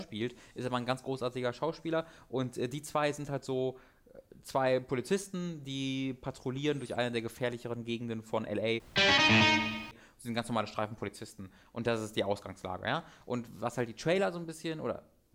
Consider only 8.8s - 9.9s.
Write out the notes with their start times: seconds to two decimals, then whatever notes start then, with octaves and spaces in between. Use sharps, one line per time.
8.97 G3
9.08 C#4
9.19 D#4
9.29 A2
9.40 D#4